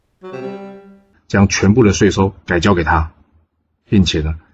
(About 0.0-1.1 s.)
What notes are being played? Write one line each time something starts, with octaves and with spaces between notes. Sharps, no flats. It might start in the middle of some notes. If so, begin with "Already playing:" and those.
F#3
C3
G3